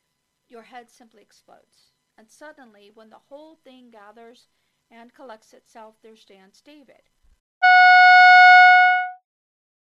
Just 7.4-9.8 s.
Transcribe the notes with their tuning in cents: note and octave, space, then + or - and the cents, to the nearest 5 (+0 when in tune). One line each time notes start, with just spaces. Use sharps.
F#5 -25